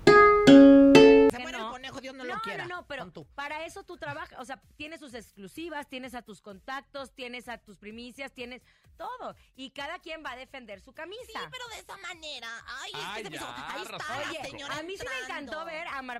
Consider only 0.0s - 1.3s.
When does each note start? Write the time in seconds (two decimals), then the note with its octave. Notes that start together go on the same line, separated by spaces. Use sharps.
0.07 G#4
0.47 C#4
0.95 A4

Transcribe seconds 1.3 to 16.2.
Que se que, muera no. el conejo, Dios no lo quiera. No, no, pero para eso tú trabajas, o sea, tienes sus exclusivas, tienes a tus contactos, tienes a tus primicias, tienes todo. Y cada quien va a defender su camisa. Sí, pero de esa manera. Ay, es Ay, que se me hizo- ya, Ahí está la Oye, señora a mí sí me entrando. encantó ver a Mara